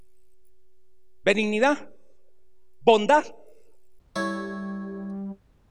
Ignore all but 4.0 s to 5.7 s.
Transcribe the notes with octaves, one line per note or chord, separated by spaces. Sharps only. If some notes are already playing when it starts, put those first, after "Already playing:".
G3 A3 E4 C#5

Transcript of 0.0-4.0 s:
benignidad, bondad,